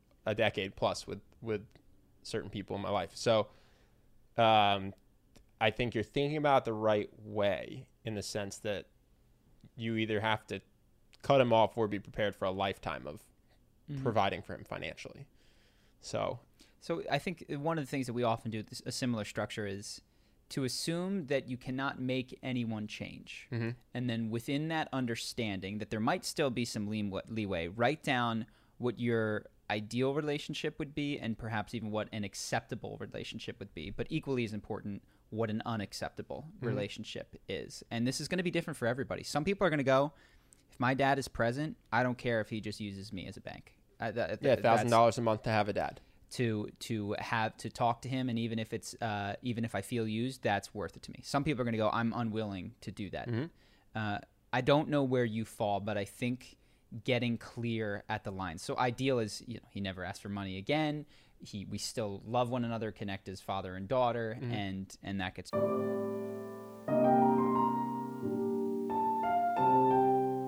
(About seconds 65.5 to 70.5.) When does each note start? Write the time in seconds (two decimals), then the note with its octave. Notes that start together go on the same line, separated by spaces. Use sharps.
65.53 A2 G3 C4 D5
66.88 C3 G3 A#3 D4 D#5
67.04 G5
67.22 A#5
67.38 C6
67.55 A#5
68.22 A#2 G3 D4
68.90 A5
69.23 F5
69.57 C3 G3 C4 A5
69.91 G5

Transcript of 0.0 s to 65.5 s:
a decade plus with with certain people in my life. So, um, I think you're thinking about the right way in the sense that you either have to cut him off or be prepared for a lifetime of Mm-hmm. providing for him financially. So, So I think one of the things that we often do with a similar structure is to assume that you cannot make anyone change, and then within that understanding that there might still be some leeway, write down what your ideal relationship would be, and perhaps even what an acceptable relationship would be. But equally as important, what an unacceptable relationship is. And this is going to be different for everybody. Some people are going to go. If my dad is present, I don't care if he just uses me as a bank. Uh, that- yeah, thousand dollars a month to have a dad. To to have to talk to him and even if it's uh, even if I feel used that's worth it to me. Some people are going to go I'm unwilling to do that. Uh, I don't know where you fall but I think getting clear at the line. So ideal is you know he never asked for money again. He we still love one another, connect as father and daughter and and that gets